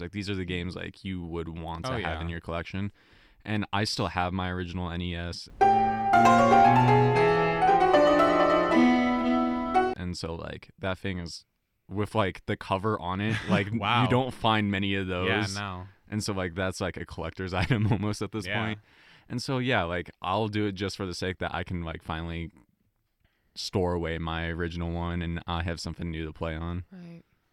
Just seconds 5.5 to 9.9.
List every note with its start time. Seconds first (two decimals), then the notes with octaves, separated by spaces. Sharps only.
5.61 A2 G4 G5
6.13 A#2 F4 F5
6.25 C5
6.38 C#5
6.51 G4 G5
6.64 B2 G#5
6.76 A5
6.88 G#4 G#5
7.16 E3 G#4 G#5
7.62 F#5
7.67 F3 G4 G5
7.80 F#4 F#5
7.93 D4 D5
8.07 D#4 D#5
8.19 E5
8.30 D#5
8.40 D5
8.49 D#4 D#5
8.71 B3 E4 E5
9.23 B3
9.74 F#4 F#5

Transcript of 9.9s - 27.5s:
And so, like, that thing is with like the cover on it. Like, Wow. you don't find many of those. Yeah, no. And so, like, that's like a collector's item almost at this Yeah. point. And so, yeah, like, I'll do it just for the sake that I can, like, finally store away my original one and I have something new to play on. Right.